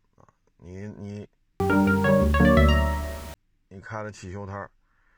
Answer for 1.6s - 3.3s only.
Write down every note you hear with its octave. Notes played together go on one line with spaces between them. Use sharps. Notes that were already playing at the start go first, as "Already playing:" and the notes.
Already playing: F#2 G4
D3 G3 A#4
F#2 A#4
D3 G3 C#5
D2
C#5
D3 F#3 A#3
D5
D2 E5
A#5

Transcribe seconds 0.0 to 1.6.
啊，你你